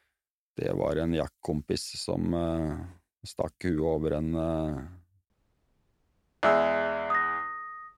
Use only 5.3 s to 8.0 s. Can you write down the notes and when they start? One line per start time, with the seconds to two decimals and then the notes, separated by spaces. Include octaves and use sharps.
6.43 E2 G#3 D5 E5 E6
7.10 D#6 A#6